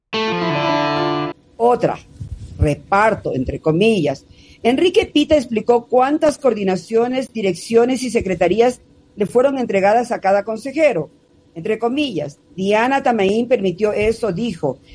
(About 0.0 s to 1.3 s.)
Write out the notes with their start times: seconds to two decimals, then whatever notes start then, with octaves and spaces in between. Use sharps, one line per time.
0.14 A3 A4
0.27 F3 F4
0.41 E4
0.50 D3
0.55 D4
0.63 E4
0.69 D4
0.96 F4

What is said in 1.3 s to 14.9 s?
otra, reparto, entre comillas. Enrique Pita explicó cuántas coordinaciones, direcciones y secretarías le fueron entregadas a cada consejero. Entre comillas, Diana Tamaín permitió eso, dijo,